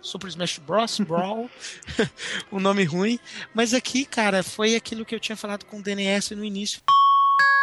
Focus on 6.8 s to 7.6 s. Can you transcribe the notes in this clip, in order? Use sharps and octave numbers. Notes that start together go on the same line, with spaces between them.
C#6
G#6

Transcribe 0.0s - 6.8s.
Super Smash Bros. Brawl. um nome ruim. Mas aqui, cara, foi aquilo que eu tinha falado com o DNS no início.